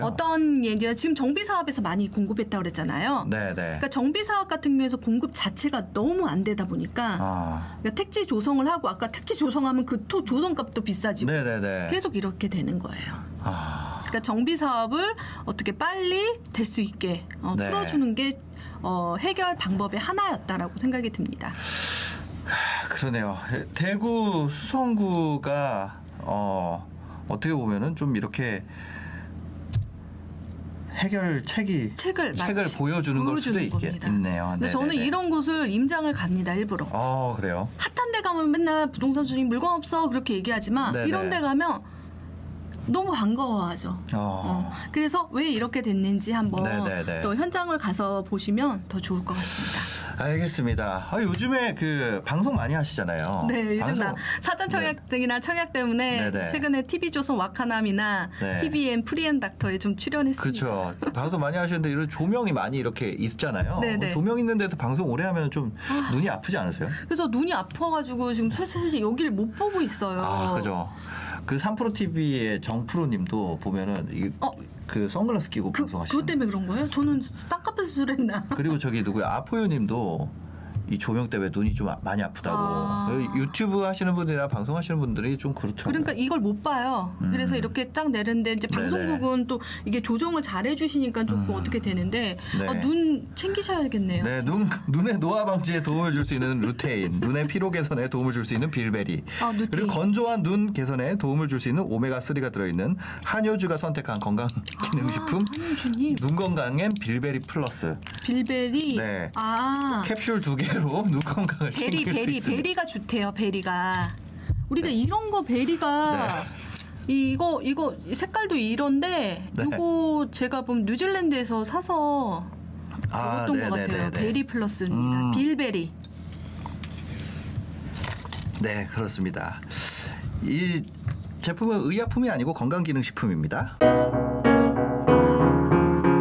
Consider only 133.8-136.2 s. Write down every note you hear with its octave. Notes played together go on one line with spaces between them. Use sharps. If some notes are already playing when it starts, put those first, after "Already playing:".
C#2 B2 B3 D#4
C#2 B2
C#2 B2 A#3 C#4
C#2 B2
D#2 C#3 F3 B3
D#2 C#3 F3
D#2 C#3 F3
C#3 F3